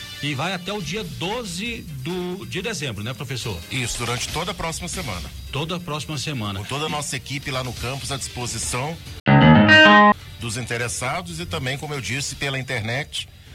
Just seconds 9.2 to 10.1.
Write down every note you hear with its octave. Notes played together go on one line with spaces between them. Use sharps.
C#2
D#2
G#2
D#4
G#3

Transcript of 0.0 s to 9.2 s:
e vai até o dia 12 do, de dezembro, né, professor? Isso, durante toda a próxima semana. Toda a próxima semana. Com toda a nossa equipe lá no campus à disposição